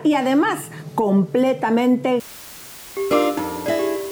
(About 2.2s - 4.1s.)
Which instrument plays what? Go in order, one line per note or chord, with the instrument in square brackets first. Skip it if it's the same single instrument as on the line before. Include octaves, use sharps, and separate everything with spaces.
[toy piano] G4
[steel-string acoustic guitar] D4 D#4 F4 [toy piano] A#4 D6 E6
[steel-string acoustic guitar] F2 [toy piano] D#4
[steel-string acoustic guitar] E4 G#4 [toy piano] D5 E5
[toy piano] G4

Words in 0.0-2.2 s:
y además completamente